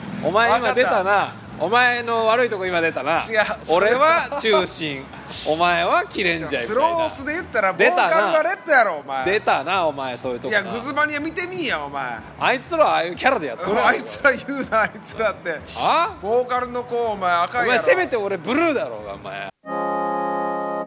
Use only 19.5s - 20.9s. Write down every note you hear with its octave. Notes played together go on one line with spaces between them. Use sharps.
F3 G#3 C#4 D#5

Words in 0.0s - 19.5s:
お前今出たなお前の悪いとこ今出たな。違う。俺は中心お前はキレンジャーみたいな。スロースで言ったらボーカルはレッドやろお前。出たなお前そういうとこな。いやグズマニア見てみいやお前。あいつらああいうキャラでやっとるあいつら言うなあいつらって。あ？ボーカルの子お前赤お前いやろ。せめて俺ブルーだろうがお前。